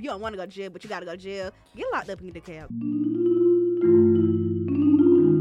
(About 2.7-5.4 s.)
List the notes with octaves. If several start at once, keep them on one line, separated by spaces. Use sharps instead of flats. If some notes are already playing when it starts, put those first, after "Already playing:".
Already playing: A#2 F#3 A#3
D4
D#4
E4
F4
E4
F4
E4
G2 E3 A3 F4
E4
C#4
D4
D#4
F4
D#3 G#3 D#4